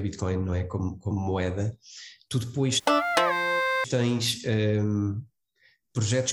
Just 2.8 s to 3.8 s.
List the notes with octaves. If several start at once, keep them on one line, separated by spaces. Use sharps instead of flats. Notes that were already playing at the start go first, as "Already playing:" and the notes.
D4 E5
F5
F3 E5
C5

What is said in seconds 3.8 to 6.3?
tens. Um, ehm, projetos